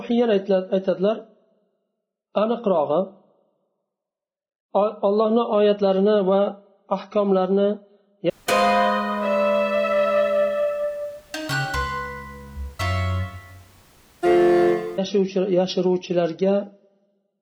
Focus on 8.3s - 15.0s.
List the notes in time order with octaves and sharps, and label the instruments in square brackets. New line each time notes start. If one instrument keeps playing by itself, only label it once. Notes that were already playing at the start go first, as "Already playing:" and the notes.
[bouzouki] G#3 B4 F5 [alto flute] C5 [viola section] D#5
[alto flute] D5 [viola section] E5
[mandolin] D#4
[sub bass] C#3 [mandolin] C#4 G4 F#6
[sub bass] C#2 [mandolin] B4 C6
[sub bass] F#2 [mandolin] F4 C#5 E5
[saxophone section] D3 F3 A3 F4